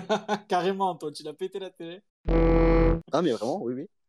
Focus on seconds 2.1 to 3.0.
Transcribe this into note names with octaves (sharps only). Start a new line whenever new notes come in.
F1 E3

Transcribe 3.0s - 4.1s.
Ah, mais vraiment, oui, oui.